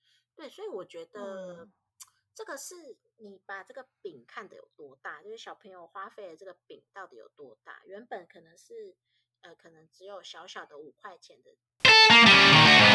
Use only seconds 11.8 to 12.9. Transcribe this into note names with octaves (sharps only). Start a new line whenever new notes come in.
A4 C5
A#3
G3 C#4
A#2 D#3
D2 F#4
G#2 B3